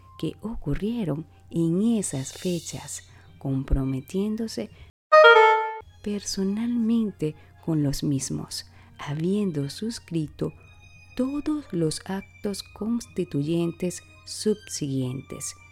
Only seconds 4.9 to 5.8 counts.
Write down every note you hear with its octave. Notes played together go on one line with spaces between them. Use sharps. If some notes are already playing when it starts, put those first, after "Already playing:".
D#5
A#4
A4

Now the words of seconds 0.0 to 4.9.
que ocurrieron en esas fechas, comprometiéndose